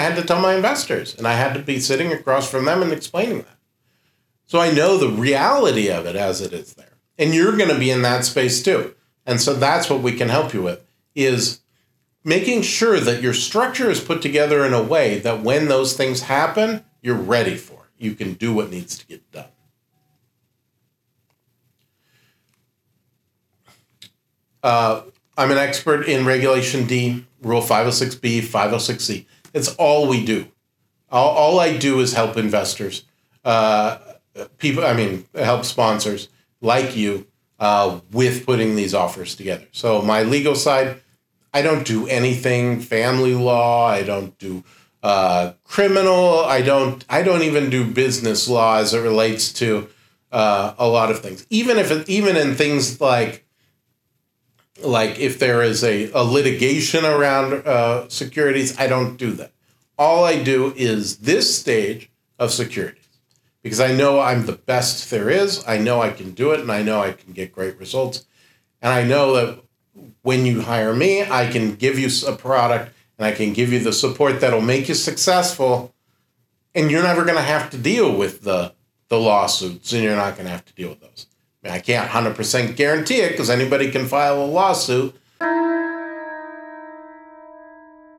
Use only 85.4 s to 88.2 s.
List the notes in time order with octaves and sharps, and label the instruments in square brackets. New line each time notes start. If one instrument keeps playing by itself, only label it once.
[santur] D#4 E4